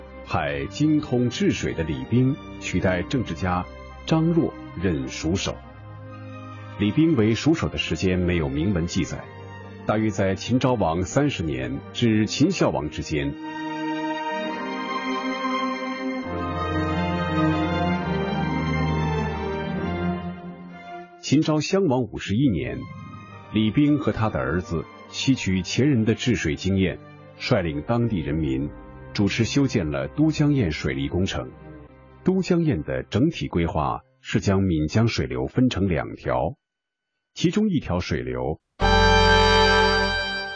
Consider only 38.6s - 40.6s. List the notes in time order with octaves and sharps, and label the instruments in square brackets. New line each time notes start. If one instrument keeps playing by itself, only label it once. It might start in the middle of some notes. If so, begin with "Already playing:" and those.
[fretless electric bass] F1 [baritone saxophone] G3 [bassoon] A4 [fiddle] G5